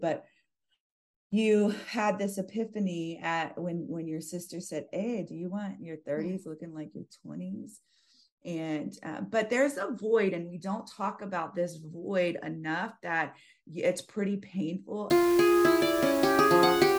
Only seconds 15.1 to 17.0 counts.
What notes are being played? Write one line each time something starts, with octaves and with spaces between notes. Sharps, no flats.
F4
G#4
E4
D5
C#4
G4
G#4
F3
F#5
G4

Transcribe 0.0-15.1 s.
But you had this epiphany at when when your sister said, "Hey, do you want your 30s looking like your 20s?" And uh, but there's a void and we don't talk about this void enough that it's pretty painful.